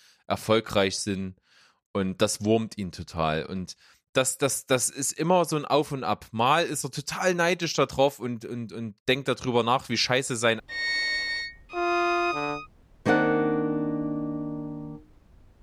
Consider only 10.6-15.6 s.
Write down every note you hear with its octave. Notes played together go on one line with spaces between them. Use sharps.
A#6 C#7
F4 D#6
D3
D#3 A#3 C4 D4 F#5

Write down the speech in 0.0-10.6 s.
erfolgreich sind. Und das wurmt ihn total. Und das, das, das ist immer so ein Auf und Ab. Mal ist er total neidisch darauf und, und, und denkt darüber nach, wie scheiße sein